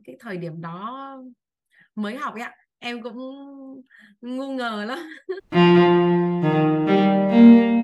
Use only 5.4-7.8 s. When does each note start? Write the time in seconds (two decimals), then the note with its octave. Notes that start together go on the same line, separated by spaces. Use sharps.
5.53 F3
6.42 D#3
6.87 G3
7.30 A#3